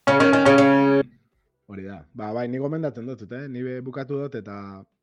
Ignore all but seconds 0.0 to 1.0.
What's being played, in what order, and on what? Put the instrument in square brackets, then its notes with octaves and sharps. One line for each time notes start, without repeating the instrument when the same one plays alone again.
[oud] C#3 [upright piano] C#4
[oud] D#3 [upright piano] C#4
[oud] D#3 [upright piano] C#4
[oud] C#3 [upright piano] C#4
[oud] C#3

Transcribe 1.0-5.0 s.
Hori da. Ba, bai, ni gomendatzen dut, eh? Ni be bukatu dut eta